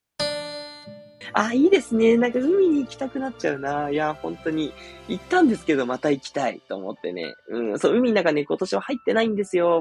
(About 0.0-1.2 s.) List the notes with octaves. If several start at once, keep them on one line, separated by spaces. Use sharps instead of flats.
D4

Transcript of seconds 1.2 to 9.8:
あ、いいですね。なんか海に行きたくなっちゃうな。いや、本当に、行ったんですけど、また行きたいと思ってね。うん、そう、海の中ね、今年は入ってないんですよ。